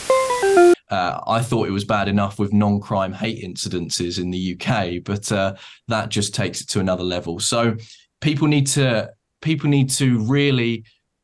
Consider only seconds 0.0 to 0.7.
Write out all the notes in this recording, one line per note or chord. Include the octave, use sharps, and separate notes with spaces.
C5
B4
G4
F4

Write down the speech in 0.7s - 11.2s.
Uh, I thought it was bad enough with non-crime hate incidences in the UK, but uh, that just takes it to another level. So people need to people need to really